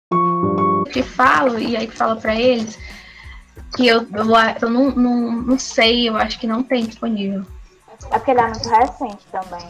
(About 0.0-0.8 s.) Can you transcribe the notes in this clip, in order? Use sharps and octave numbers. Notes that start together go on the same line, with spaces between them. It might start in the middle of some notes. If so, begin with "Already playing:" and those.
F3 C#6
G2
C#6